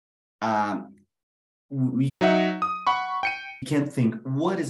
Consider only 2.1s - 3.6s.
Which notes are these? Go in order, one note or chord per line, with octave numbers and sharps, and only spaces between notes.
F#3 D#4 E5 F#5
D#6
F#5 B5 C#6
G5 C#7 D#7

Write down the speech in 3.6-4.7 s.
can think what is